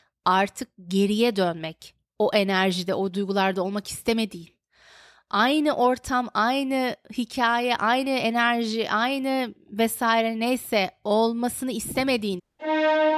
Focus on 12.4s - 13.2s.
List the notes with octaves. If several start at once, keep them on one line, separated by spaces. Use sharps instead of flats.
D#4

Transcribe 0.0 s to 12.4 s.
artık geriye dönmek. O enerjide, o duygularda olmak istemediğin. Aynı ortam, aynı hikaye, aynı enerji, aynı vesaire neyse olmasını istemediğin